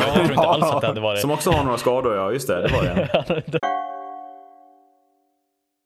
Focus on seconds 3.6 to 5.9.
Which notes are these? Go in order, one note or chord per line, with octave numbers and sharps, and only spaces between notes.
D4 G4 C#5 F5 F#5 C#6